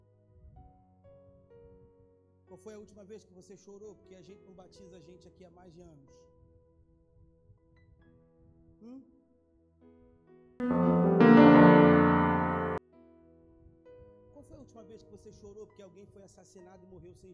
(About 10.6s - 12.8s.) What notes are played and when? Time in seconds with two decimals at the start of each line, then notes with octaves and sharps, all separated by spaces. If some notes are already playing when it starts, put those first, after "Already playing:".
Already playing: B3
10.70 F2
10.87 F2
11.04 G3
11.20 D3 A#3
11.37 F2 D4
11.54 F2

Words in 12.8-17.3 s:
Qual foi a última vez que você chorou porque alguém foi assassinado e morreu sem